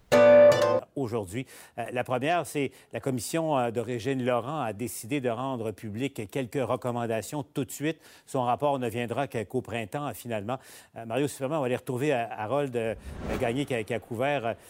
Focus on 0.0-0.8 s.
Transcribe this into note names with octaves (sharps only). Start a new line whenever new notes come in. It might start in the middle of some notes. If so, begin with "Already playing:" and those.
A2 F3 B3 D5
D5
C5